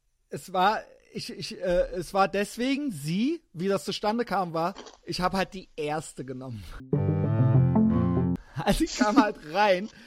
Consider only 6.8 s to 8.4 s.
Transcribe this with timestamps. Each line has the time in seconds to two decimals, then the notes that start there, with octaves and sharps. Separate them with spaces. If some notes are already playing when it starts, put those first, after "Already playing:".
Already playing: C3
6.93 G2 D3
7.08 D#3
7.24 A2 D3
7.39 C3
7.55 F2 C3
7.75 A3
7.85 F2
7.96 A#2
8.17 C3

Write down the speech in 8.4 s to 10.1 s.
Also ich kam halt rein.